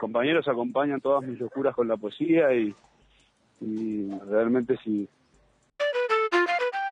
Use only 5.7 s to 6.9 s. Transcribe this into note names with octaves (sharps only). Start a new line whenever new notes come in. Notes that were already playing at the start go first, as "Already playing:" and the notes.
D5
B4
A4
F4
F5
B4
G5